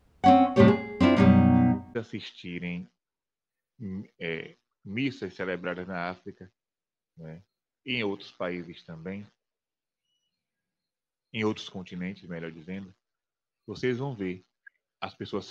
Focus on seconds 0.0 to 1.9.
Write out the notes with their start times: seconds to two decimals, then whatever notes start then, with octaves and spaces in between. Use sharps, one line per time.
0.24 C4 C#4 F#5
0.56 A2 C3 G3 A3 G4 C#5
0.68 G#4
1.00 C4 D4 E4 F4
1.16 F#2 B2 G3 A#3 D4 D#4